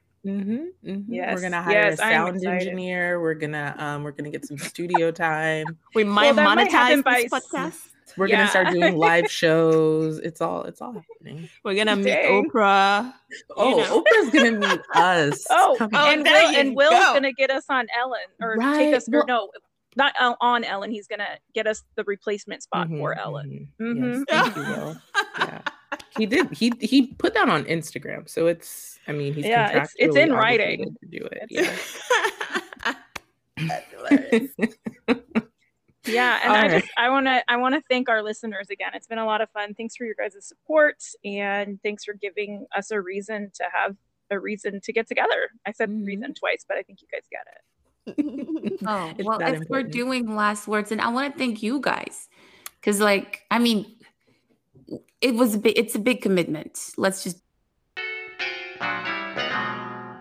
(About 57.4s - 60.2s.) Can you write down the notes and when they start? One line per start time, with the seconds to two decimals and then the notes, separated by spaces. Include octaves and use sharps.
57.97 F#4 A4
58.39 F4 F#4 C5 G5 G#5
58.81 A#2 F3 F#3 D4 F#4
59.05 G3 E4 C#5
59.36 C#2 B3 F4 F#5 A#5
59.51 B2 F3 F#3 G#3 C4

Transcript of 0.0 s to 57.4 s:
Mm-hmm, mm-hmm. Yes, we're gonna hire yes, a sound engineer. We're gonna um, we're gonna get some studio time. we might well, monetize might this podcast. We're yeah. gonna start doing live shows. It's all it's all happening. We're gonna meet Oprah. Oh, know. Oprah's gonna meet us. oh, oh and Will, and Will's go. gonna get us on Ellen or right. take us well, no, not on Ellen. He's gonna get us the replacement spot mm-hmm, for Ellen. Mm-hmm. Yes, thank you, Will. Yeah he did. He he put that on Instagram, so it's. I mean, he's yeah, it's, it's in writing to do it. Yeah. yeah, and All I right. just I want to I want to thank our listeners again. It's been a lot of fun. Thanks for your guys' support, and thanks for giving us a reason to have a reason to get together. I said Mhm. reason twice, but I think you guys get it. Oh, well, that if we're doing last words, and I want to thank you guys because, like, I mean, it was a big, it's a big commitment. Let's just